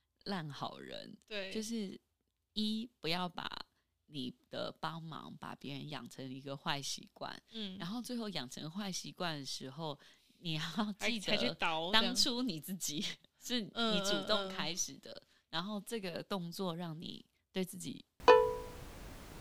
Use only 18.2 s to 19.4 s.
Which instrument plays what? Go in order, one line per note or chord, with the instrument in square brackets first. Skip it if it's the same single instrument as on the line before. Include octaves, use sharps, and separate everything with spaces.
[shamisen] A4 B4